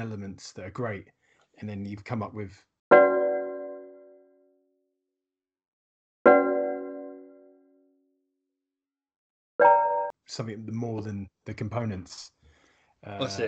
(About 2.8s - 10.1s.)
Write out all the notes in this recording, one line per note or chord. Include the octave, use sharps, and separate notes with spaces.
C#4 F#4 B4 D5 F#5
C#4 F#4 B4 D5 F#5
B4 D5 G5 A#5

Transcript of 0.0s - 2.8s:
elements that are great, and then you've come up with